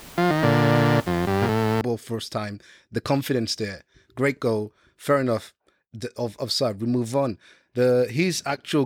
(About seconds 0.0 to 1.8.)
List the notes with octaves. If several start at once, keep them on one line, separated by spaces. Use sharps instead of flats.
F3
D#3
A#2 D3
F2
G2
A#2
A2